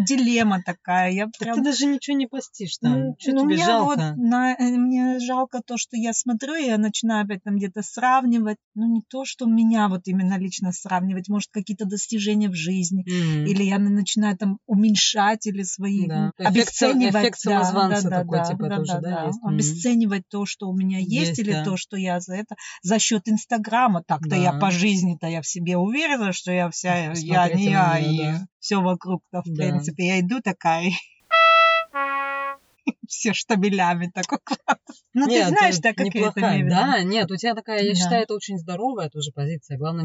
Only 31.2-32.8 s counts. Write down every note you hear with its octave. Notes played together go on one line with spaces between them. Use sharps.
E5
C#4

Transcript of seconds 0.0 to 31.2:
дилемма такая. Я прям... Ты даже ничего не постишь там. Ну, что ну, тебе жалко? Вот на, э, мне жалко то, что я смотрю, и я начинаю опять там где-то сравнивать. Ну, не то, что меня вот именно лично сравнивать, может, какие-то достижения в жизни. Mm. Или я начинаю там уменьшать или свои да. обесценивать. Эффект самозванца да, такой, да, типа, да, тоже, да, да, есть? Обесценивать то, что у меня есть, есть или да. то, что я за это, за счет Инстаграма. Так-то да. я по жизни-то я в себе уверена, что я вся, я не я, и да. все вокруг-то, в да. принципе, я иду такая